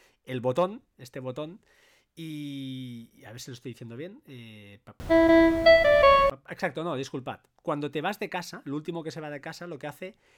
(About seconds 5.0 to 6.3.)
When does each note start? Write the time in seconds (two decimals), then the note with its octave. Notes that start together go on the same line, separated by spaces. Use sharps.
5.10 E4
5.28 E4
5.66 E5
5.84 D5
6.03 C#5